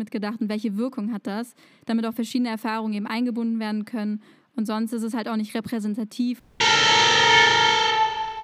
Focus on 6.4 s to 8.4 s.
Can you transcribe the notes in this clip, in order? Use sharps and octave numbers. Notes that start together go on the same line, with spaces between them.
A4 A#4